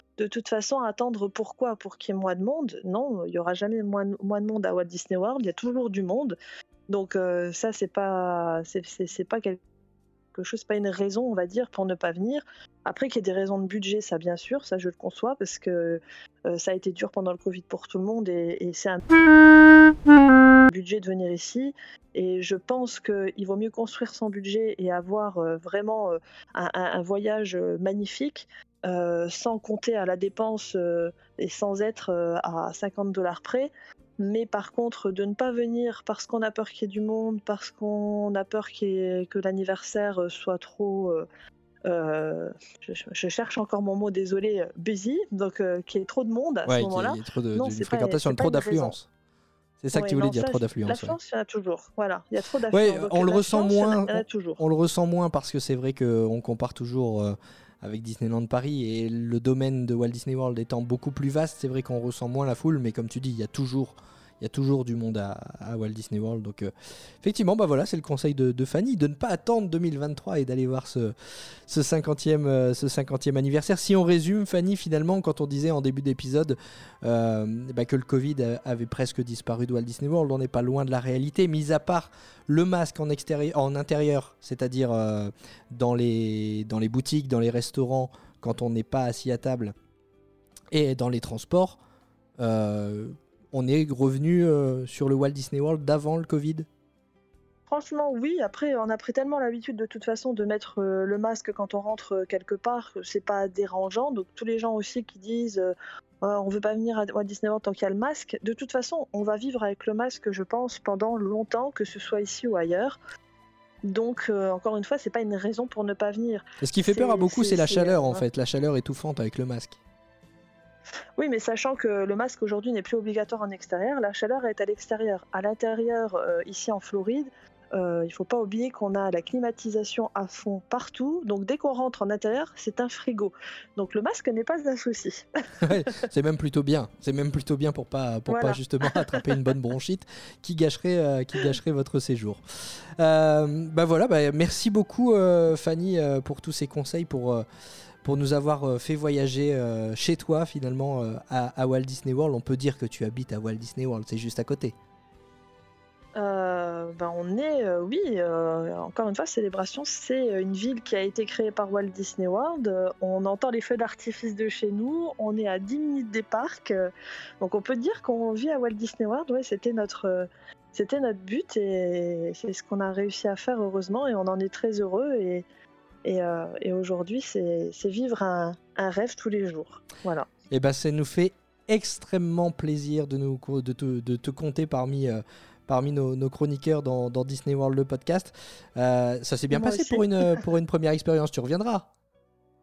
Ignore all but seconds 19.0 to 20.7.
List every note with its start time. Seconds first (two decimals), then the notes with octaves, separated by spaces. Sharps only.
19.09 E4
19.26 D#4
20.06 D4
20.17 C#4
20.28 C4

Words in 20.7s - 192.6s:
budget de venir ici. Et je pense qu'il vaut mieux construire son budget et avoir euh, vraiment euh, un, voyage magnifique sans compter à la dépense et sans être à 50 dollars près. Mais par contre, de ne pas venir parce qu'on a peur qu'il y ait du monde, parce qu'on a peur que l'anniversaire soit trop. Euh, je, je cherche encore mon mot, désolé, busy, donc euh, qu'il y ait trop de monde à Ouais, ce moment-là. y ait trop de, Non, fréquentation, pas trop d'affluence. C'est ça que Ouais, tu voulais non, dire, ça, trop d'affluence. ouais. L'affluence, il y en a toujours. Voilà, il y a trop Ouais, d'affluence. Donc, on le ressent il moins. Il y en a toujours. On le ressent moins parce que c'est vrai qu'on compare toujours euh, avec Disneyland Paris et le domaine de Walt Disney World étant beaucoup plus vaste, c'est vrai qu'on ressent moins la foule, mais comme tu dis, il y a toujours, il y a toujours du monde à, Walt Disney World. Donc euh, effectivement, bah voilà, c'est le conseil de, Fanny de ne pas attendre 2023 et d'aller voir ce, ce 50e, euh, ce 50e anniversaire. Si on résume, Fanny, finalement, quand on disait en début d'épisode euh, bah, que le Covid avait presque disparu de Walt Disney World, on n'est pas loin de la réalité, mis à part le masque en, extérieur, en intérieur, c'est-à-dire euh, dans, les, dans les boutiques, dans les restaurants, quand on n'est pas assis à table, et dans les transports, euh, on est revenu euh, sur le Walt Disney World d'avant le Covid? Franchement, oui. Après, on a pris tellement l'habitude de toute façon de mettre euh, le masque quand on rentre euh, quelque part que c'est pas dérangeant. Donc tous les gens aussi qui disent euh, on veut pas venir à Walt Disney World tant qu'il y a le masque. De toute façon, on va vivre avec le masque, je pense, pendant longtemps, que ce soit ici ou ailleurs. Donc, encore une fois, c'est pas une raison pour ne pas venir. Et ce qui fait peur à beaucoup, c'est- la chaleur en fait, la chaleur étouffante avec le masque. Oui, mais sachant que le masque aujourd'hui n'est plus obligatoire en extérieur, la chaleur est à l'extérieur. À l'intérieur, euh, ici en Floride, euh, il faut pas oublier qu'on a la climatisation à fond partout. Donc dès qu'on rentre en intérieur, c'est un frigo. Donc le masque n'est pas un souci. Ouais, c'est même plutôt bien. C'est même plutôt bien pour pas pour Voilà. pas justement attraper une bonne bronchite qui gâcherait euh, qui gâcherait votre séjour. Euh, bah voilà, bah, merci beaucoup Fanny pour tous ces conseils pour pour nous avoir euh, fait voyager euh, chez toi finalement euh, à, Walt Disney World. On peut dire que tu habites à Walt Disney World, c'est juste à côté. Ben on est, oui, encore une fois, Célébration, c'est une ville qui a été créée par Walt Disney World. On entend les feux d'artifice de chez nous, on est à 10 minutes des parcs. donc on peut dire qu'on vit à Walt Disney World. Ouais, c'était notre, c'était notre but et c'est ce qu'on a réussi à faire heureusement et on en est très heureux. Et, et, euh, et aujourd'hui, c'est vivre un, un rêve tous les jours. Voilà. Et ben ça nous fait extrêmement plaisir de, nous, de, te, de te compter parmi, euh, parmi nos, nos chroniqueurs dans, dans Disney World, le podcast. Euh, ça s'est bien Moi passé aussi. pour une, pour une première expérience, tu reviendras.